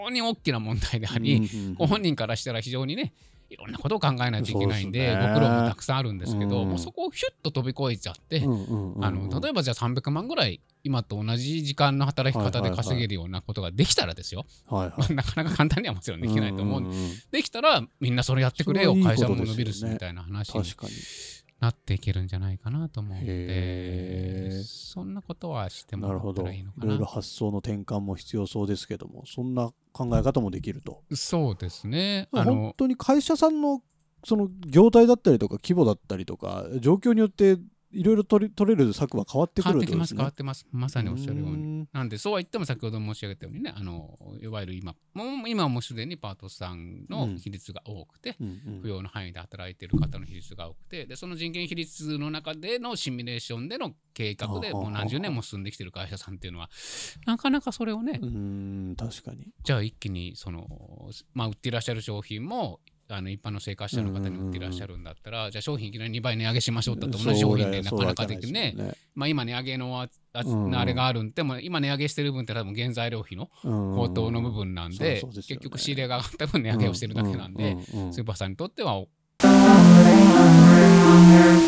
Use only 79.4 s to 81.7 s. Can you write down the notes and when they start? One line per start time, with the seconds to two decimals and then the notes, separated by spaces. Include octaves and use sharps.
79.43 G3 C4
79.66 A3
79.78 F3
79.89 A3
80.05 F3
80.12 G3 E4
80.30 F3
80.35 C4
80.47 E3
80.58 A3
80.65 F3
80.82 G4
81.05 E4
81.29 E4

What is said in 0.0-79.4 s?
に大きな問題であり、ご本人からしたら非常にねいろんなことを考えないといけないんでご苦労もたくさんあるんですけど、うん。もうそこをヒュッと飛び越えちゃって、うんうんうんあの例えばじゃあ300万ぐらい今と同じ時間の働き方で稼げるようなことができたらですよ、はいはい。ま あなかなか簡単にはもちろんできないと思うんで、んんん。できたらみんなそれやってくれよ。それはいい会社も伸びるしみたいな話に。確かになっていけるんじゃないかなと思うのでそんなことはしてもなるほどいらったらいいのかろいろな。発想の転換も必要そうですけどもそんな考え方もできるとそうですね。あ本の当に会社さんのその業態だったりとか規模だったりとか状況によっていろいろ取り取れる策は変わってく変わってきます、るってことですね変わってます。まさにおっしゃるように。になんでそうは言っても先ほど申し上げたようにねあのいわゆる今もう今はもうすでにパートさんの比率が多くて、扶養の範囲で働いている方の比率が多くてでその人件比率の中でのシミュレーションでの計画でもう何十年も進んできてる会社さんっていうのはなかなかそれをね、うん確かに。じゃあ一気にその、まあ、売っていらっしゃる商品もあの一般の生活者の方に売っていらっしゃるんだったら、じゃあ商品いきなり2倍値上げしましょうって言ったら同じ商品でなかなかできね。まあ、今値上げのああれがあるんでも今値上げしてる分って多分原材料費の高騰の部分なんで,、結局仕入れが上がった分値上げをしてるだけなんで、スーパーさんにとっては